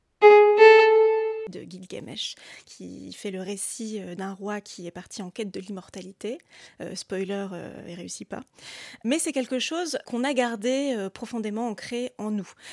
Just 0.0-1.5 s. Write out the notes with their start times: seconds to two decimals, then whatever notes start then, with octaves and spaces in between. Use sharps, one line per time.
0.22 G#4
0.58 A4